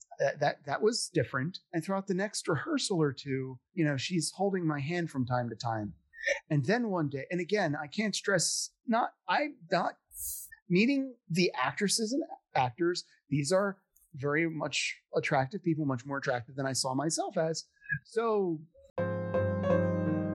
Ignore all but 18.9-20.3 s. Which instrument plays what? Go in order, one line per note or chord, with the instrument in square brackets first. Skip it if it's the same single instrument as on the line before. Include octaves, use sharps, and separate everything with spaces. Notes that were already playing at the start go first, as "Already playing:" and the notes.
[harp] G#2 F3 C4 [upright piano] C5
[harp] G2 F3 C4 [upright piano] C5
[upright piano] C#5
[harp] G2 F3 C4 D#4 [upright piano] C5
[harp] D#3 A#3 D#4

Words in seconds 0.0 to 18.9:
that, that that was different. And throughout the next rehearsal or two, you know, she's holding my hand from time to time. And then one day, and again, I can't stress not I'm not meeting the actresses and actors, these are very much attractive people, much more attractive than I saw myself as. So